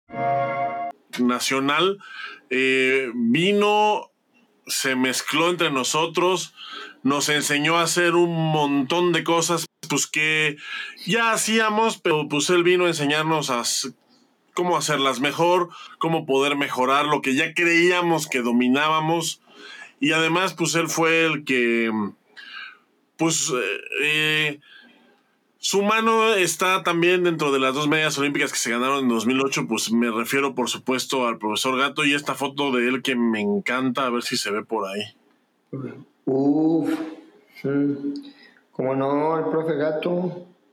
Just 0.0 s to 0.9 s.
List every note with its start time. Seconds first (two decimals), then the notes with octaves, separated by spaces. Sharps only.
0.11 C3 D#3 A#3 D#4 C#5 F5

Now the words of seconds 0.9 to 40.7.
nacional. Eh, vino se mezcló entre nosotros, nos enseñó a hacer un montón de cosas pues que ya hacíamos, pero pues él vino a enseñarnos a cómo hacerlas mejor, cómo poder mejorar lo que ya creíamos que dominábamos y además pues él fue el que pues eh, eh su mano está también dentro de las dos medias olímpicas que se ganaron en 2008, pues me refiero por supuesto al profesor Gato y esta foto de él que me encanta, a ver si se ve por ahí. Uf, como no, el profe Gato,